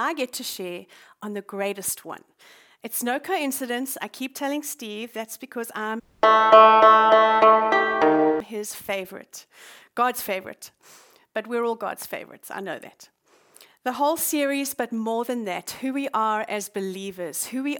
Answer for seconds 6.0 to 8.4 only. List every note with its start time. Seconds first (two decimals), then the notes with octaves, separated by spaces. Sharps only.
6.23 A3
6.52 A3
6.82 A3
7.12 A3
7.42 A3
7.72 G4
8.02 D#3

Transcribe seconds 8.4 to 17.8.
his favorite, God's favorite. But we're all God's favorites. I know that. The whole series, but more than that, who we are as believers, who we